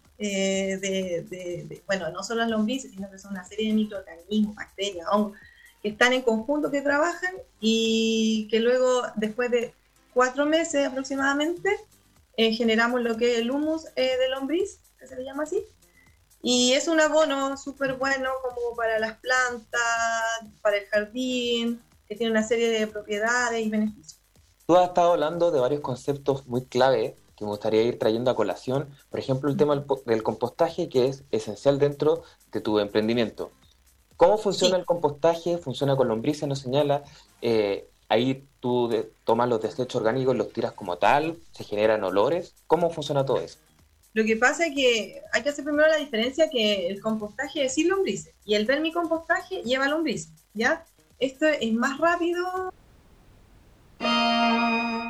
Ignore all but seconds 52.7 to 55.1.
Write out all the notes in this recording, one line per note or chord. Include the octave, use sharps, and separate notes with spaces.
A#3 D#5 F5
D#6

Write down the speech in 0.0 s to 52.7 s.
de, bueno, no solo las lombrices, sino que son una serie de microorganismos, bacterias, hongos, que están en conjunto, que trabajan y que luego, después de cuatro meses aproximadamente, eh, generamos lo que es el humus eh, de lombriz, que se le llama así, y es un abono súper bueno como para las plantas, para el jardín, que tiene una serie de propiedades y beneficios. Tú has estado hablando de varios conceptos muy clave que me gustaría ir trayendo a colación. Por ejemplo, el tema del compostaje, que es esencial dentro de tu emprendimiento. ¿Cómo funciona el compostaje? ¿Funciona con lombrices? Nos señala. Eh, ahí tú tomas los desechos orgánicos, los tiras como tal, se generan olores. ¿Cómo funciona todo eso? Lo que pasa es que hay que hacer primero la diferencia que el compostaje es sin lombrices y el vermicompostaje lleva lombrices, ¿ya? Esto es más rápido,